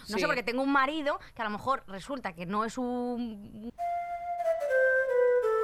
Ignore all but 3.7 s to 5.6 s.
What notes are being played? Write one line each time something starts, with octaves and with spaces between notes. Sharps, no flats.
F5
F5
E5
D5
C5
B4
A4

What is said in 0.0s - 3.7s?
No Sí. sé, porque tengo un marido que a lo mejor resulta que no es un, un